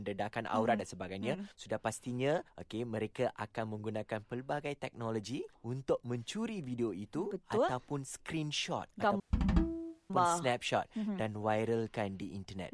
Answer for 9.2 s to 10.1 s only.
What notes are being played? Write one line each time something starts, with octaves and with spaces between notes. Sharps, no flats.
B3
G3
F3
E4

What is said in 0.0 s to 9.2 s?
mendedahkan aurat dan sebagainya, sudah pastinya okay, mereka akan menggunakan pelbagai teknologi untuk mencuri video itu Betul. ataupun screenshot Gambar.